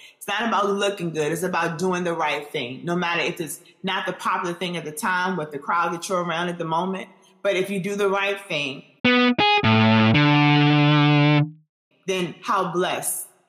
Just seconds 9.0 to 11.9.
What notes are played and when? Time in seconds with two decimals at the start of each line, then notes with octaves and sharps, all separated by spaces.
9.05 B3
9.40 G#4
9.64 A2
10.15 D3